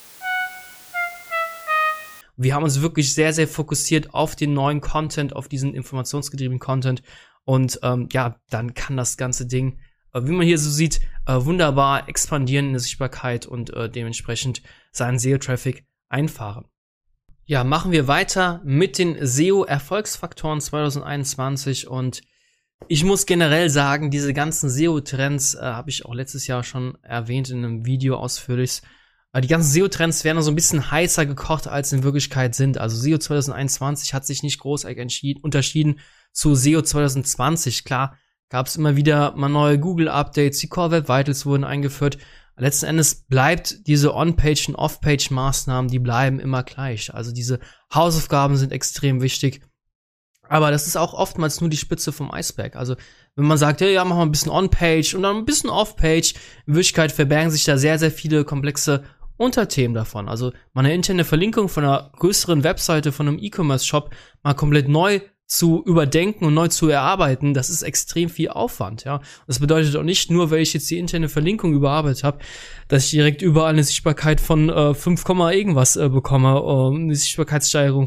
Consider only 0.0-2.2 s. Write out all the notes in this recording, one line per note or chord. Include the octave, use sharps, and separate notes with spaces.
F#5
F5
E5
D#5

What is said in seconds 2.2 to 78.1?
Wir haben uns wirklich sehr, sehr fokussiert auf den neuen Content, auf diesen informationsgetriebenen Content. Und ähm, ja, dann kann das ganze Ding äh, wie man hier so sieht, äh, wunderbar expandieren in der Sichtbarkeit und äh, dementsprechend seinen SEO-Traffic einfahren. Ja, machen wir weiter mit den SEO-Erfolgsfaktoren 2021 und ich muss generell sagen, diese ganzen SEO-Trends äh, habe ich auch letztes Jahr schon erwähnt in einem Video ausführlich. Äh, die ganzen SEO-Trends werden so ein bisschen heißer gekocht, als in Wirklichkeit sind. Also SEO 2021 hat sich nicht großartig unterschieden zu SEO 2020. Klar, gab es immer wieder mal neue Google-Updates, die Core Web Vitals wurden eingeführt. Letzten Endes bleibt diese On-Page- und Off-Page-Maßnahmen, die bleiben immer gleich. Also diese Hausaufgaben sind extrem wichtig. Aber das ist auch oftmals nur die Spitze vom Eisberg. Also, wenn man sagt, ja, ja, machen wir ein bisschen On-Page und dann ein bisschen Off-Page, in Wirklichkeit verbergen sich da sehr, sehr viele komplexe Unterthemen davon. Also, mal eine interne Verlinkung von einer größeren Webseite, von einem E-Commerce-Shop mal komplett neu zu überdenken und neu zu erarbeiten, das ist extrem viel Aufwand, ja. Das bedeutet auch nicht nur, weil ich jetzt die interne Verlinkung überarbeitet habe, dass ich direkt überall eine Sichtbarkeit von äh, 5, irgendwas äh, bekomme, äh, eine Sichtbarkeitssteigerung